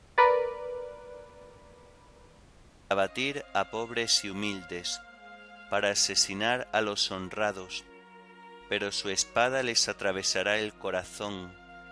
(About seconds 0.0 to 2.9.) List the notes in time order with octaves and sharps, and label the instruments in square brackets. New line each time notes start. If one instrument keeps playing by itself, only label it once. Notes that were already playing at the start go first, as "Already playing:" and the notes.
[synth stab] A#4 B4 D5